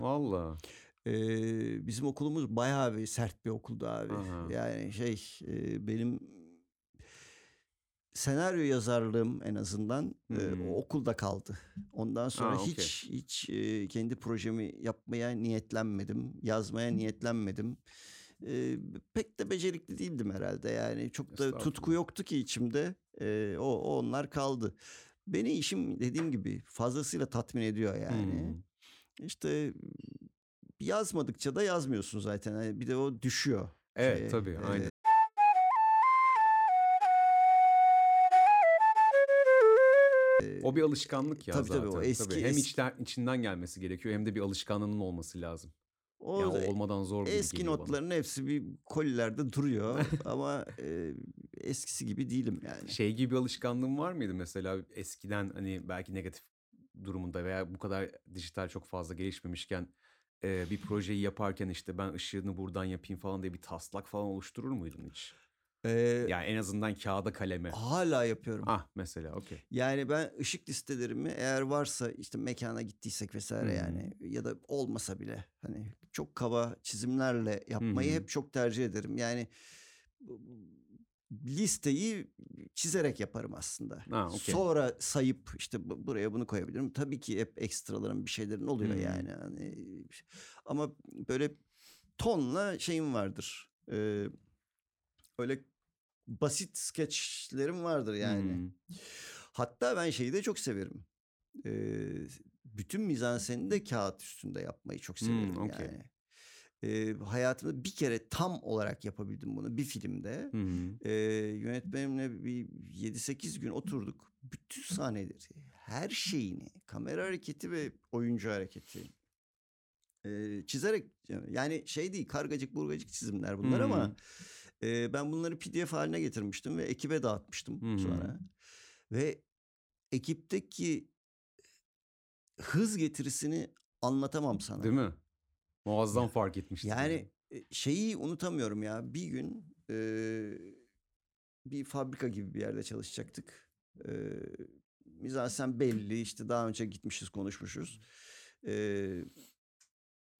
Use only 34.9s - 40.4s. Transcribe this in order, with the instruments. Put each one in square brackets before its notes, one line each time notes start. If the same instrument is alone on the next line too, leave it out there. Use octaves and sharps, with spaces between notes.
[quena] A5
G#5
F#5
C6
A5
C6
A5
F#5
G#5
F#5
F#5
G#5
E5
A5
A5
C#5
C#5
C5
A4
C5
C#5
C#5
C5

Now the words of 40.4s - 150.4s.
e, O bir alışkanlık ya tabii, zaten. tabii, o eski- Hem eski- içten, içinden gelmesi gerekiyor hem de bir alışkanlığının olması lazım. O ya olmadan zor eski geliyor bana. notların hepsi bir kolilerde duruyor ama e, eskisi gibi değilim yani. Şey gibi bir alışkanlığın var mıydı mesela eskiden hani belki negatif durumunda veya bu kadar dijital çok fazla gelişmemişken e, bir projeyi yaparken işte ben ışığını buradan yapayım falan diye bir taslak falan oluşturur muydun hiç? Ee, Yani en azından kağıda kaleme. hala yapıyorum. Ah mesela okey. Yani ben ışık listelerimi eğer varsa işte mekana gittiysek vesaire hı. yani ya da olmasa bile hani çok kaba çizimlerle yapmayı hı. hep çok tercih ederim. Yani listeyi çizerek yaparım aslında. Ha, okey. Sonra sayıp işte bu- buraya bunu koyabilirim. Tabii ki hep ekstraların bir şeylerin oluyor Hı. yani. Hani ama böyle tonla şeyim vardır. Ee, öyle basit skeçlerim vardır yani. Hmm. Hatta ben şeyi de çok severim. Ee, bütün mizanseni de kağıt üstünde yapmayı çok severim Hmm, okey. yani. e, hayatımda bir kere tam olarak yapabildim bunu bir filmde. Hı hı. E, yönetmenimle bir 7-8 gün oturduk. Bütün sahneleri, her şeyini, kamera hareketi ve oyuncu hareketi e, çizerek yani şey değil kargacık burgacık çizimler bunlar hı. ama e, ben bunları pdf haline getirmiştim ve ekibe dağıtmıştım hı. sonra. Ve ekipteki hız getirisini anlatamam sana. Değil mi? Muazzam fark etmiştim. Yani e, şeyi unutamıyorum ya. Bir gün e, bir fabrika gibi bir yerde çalışacaktık. E, mizansen belli işte daha önce gitmişiz konuşmuşuz. E,